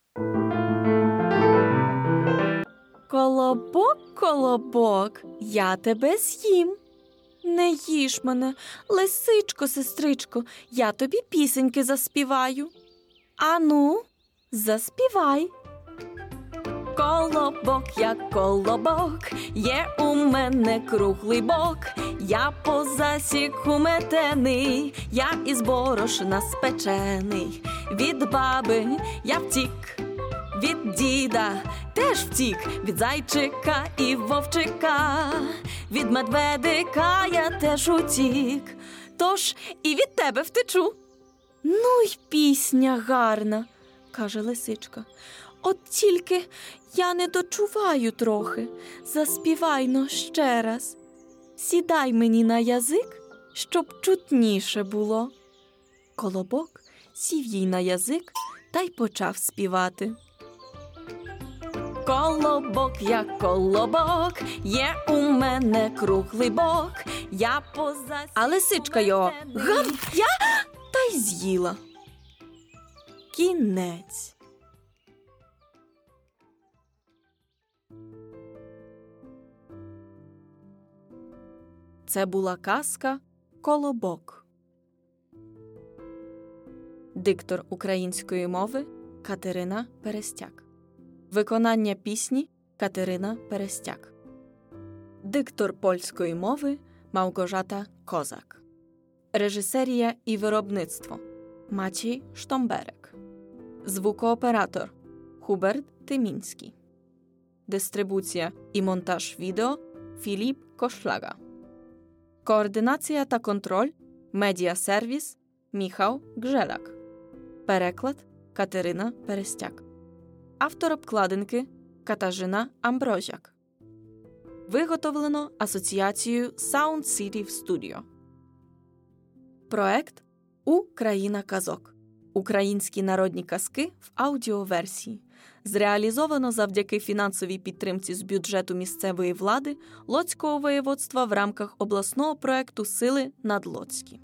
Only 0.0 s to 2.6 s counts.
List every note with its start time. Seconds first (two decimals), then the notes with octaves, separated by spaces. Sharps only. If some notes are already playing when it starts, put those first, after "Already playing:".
0.16 A2 B4
0.34 A2 G4
0.51 A2 F4
0.68 A2
0.84 A3
1.02 A3
1.18 F3 F4
1.31 A2 G4
1.41 A4
1.53 G3 B4
1.70 C3
1.88 C3
2.04 E3
2.21 E3
2.27 C5
2.38 G3 D5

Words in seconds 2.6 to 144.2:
Колобок, колобок, я тебе з'їм. Не їж мене, лисичко, сестричко, я тобі пісеньки заспіваю. Ану, заспівай. Колобок, як колобок, є у мене круглий бок. Я по засіку метений, я із борошна спечений. Від баби я втік від діда теж втік, від зайчика і вовчика, від медведика я теж утік, тож і від тебе втечу. Ну й пісня гарна, каже лисичка. От тільки я не дочуваю трохи. Заспівайно ще раз. Сідай мені на язик, щоб чутніше було. Колобок сів їй на язик та й почав співати. Колобок, як колобок, є у мене круглий бок. Я поза А лисичка його гав я та й з'їла. Кінець. Це була казка Колобок. Диктор української мови Катерина Перестяк. Виконання пісні Катерина Перестяк. Диктор польської мови Мałgorzata Козак. Режисерія і виробництво Матій Штомберек. Звукооператор Хуберт Тимінський. Дистрибуція і монтаж відео Філіп Кошлага. Координація та контроль Медіасервіс Міхał Гжелак. Переклад Катерина Перестяк. Автор обкладинки Катажина Амброзяк. Виготовлено Асоціацією Sound City Studio. Проект Україна казок. Українські народні казки в аудіоверсії. Зреалізовано завдяки фінансовій підтримці з бюджету місцевої влади Лоцького воєводства в рамках обласного проекту Сили над Лоцькі.